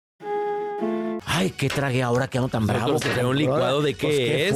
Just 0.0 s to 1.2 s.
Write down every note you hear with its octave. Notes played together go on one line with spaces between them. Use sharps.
G#4
A3 F4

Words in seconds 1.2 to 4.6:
Ay, ¿qué tragué ahora que ando tan bravo? ¿se trae un licuado de qué Pues, ¿qué es?